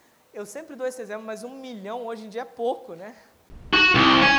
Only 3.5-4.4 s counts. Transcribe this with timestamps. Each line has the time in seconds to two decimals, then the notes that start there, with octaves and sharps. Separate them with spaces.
3.73 F#4
3.95 C2
4.22 C#5 G#5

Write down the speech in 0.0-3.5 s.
eu sempre dou esse exemplo, mas um milhão hoje em dia é pouco, né?